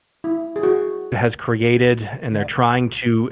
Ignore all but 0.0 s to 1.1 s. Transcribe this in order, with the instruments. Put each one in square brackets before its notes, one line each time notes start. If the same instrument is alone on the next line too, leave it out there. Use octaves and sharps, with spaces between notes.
[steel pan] E4
G#4
F#4